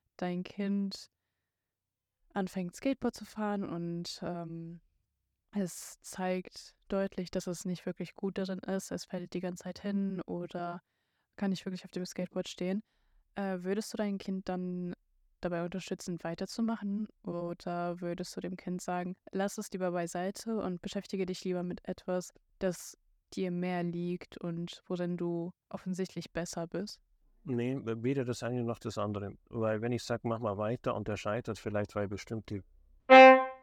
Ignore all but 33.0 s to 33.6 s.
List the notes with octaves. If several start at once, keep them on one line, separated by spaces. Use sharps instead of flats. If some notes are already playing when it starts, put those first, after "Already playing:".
C4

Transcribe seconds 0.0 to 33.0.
dein Kind anfängt, Skateboard zu fahren und ähm, es zeigt deutlich, dass es nicht wirklich gut darin ist, es fällt die ganze Zeit hin oder kann nicht wirklich auf dem Skateboard stehen. Äh, würdest du dein Kind dann dabei unterstützen, weiterzumachen? Oder würdest du dem Kind sagen, lass es lieber beiseite und beschäftige dich lieber mit etwas, das dir mehr liegt und worin du offensichtlich besser bist? Nee, weder das eine noch das andere. Weil wenn ich sage, mach mal weiter und er scheitert vielleicht, weil bestimmte,